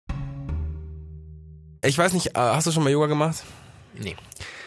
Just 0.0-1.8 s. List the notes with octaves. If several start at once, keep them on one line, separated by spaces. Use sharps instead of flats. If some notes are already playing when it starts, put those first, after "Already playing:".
C#3
D#2